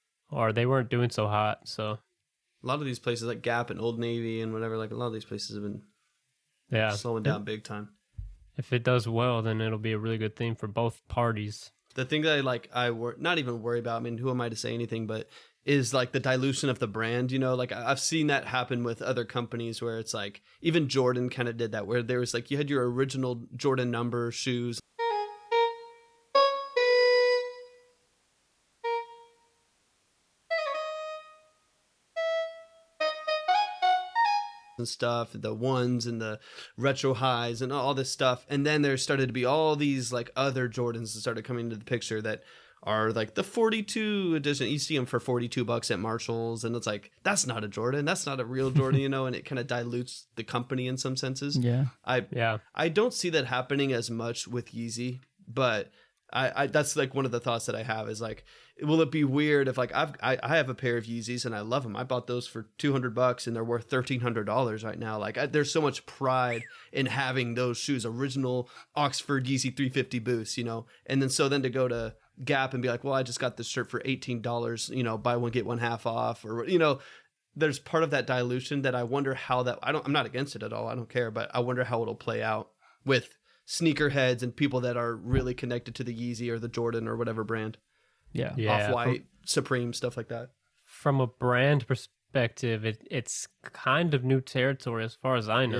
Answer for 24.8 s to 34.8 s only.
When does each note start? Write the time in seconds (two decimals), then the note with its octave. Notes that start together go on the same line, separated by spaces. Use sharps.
24.99 A#4
25.10 G#4
25.51 A#4
26.35 C#5
26.76 B4
28.84 A#4
30.51 E5
30.58 D#5
30.66 C#5
30.74 D#5
32.16 E5
33.00 D#5
33.28 D#5
33.48 F#5
33.55 G#5
33.82 F#5
34.15 A#5
34.25 G#5